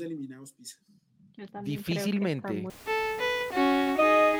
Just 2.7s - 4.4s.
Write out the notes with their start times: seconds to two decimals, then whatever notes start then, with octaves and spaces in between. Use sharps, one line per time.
2.87 A4
3.20 B4
3.53 C#4 F#4
3.99 D#4 G#4 D#5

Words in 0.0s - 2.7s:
eliminados, Pisa. Difícilmente,